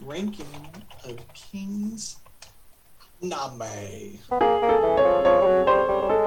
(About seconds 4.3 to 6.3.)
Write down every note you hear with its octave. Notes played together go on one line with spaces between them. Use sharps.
B3
A#3 G#4
A#3
A4
E3
C#5
F3
F3 C#5
G3
F#3
G3 C5
G3
G3
G#3 A4